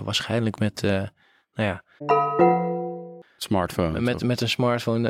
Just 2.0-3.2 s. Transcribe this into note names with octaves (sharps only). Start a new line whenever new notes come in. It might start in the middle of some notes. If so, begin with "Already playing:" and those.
Already playing: D3
A4 F5 B5
F3 F4 B4 F#5